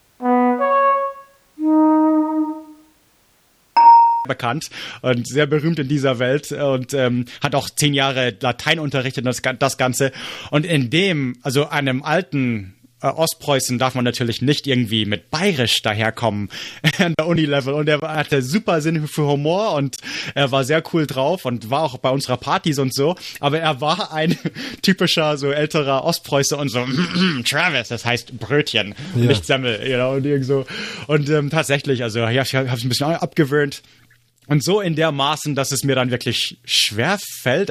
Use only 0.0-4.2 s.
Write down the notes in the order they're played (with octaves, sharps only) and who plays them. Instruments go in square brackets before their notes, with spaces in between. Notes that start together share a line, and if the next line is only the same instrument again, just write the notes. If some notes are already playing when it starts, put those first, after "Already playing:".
[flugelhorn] B3
C#5
[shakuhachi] D#4
[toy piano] A#5